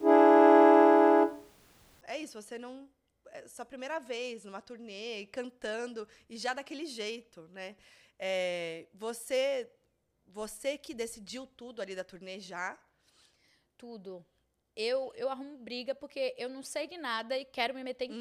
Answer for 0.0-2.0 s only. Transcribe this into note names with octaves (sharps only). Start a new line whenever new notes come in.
D4 E4 G#4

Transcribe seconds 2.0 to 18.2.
É isso, você não... é sua primeira vez numa turnê, cantando, e já daquele jeito, né? É, você, você que decidiu tudo ali da turnê já? Tudo. Eu, eu arrumo briga porque eu não sei de nada e quero me meter em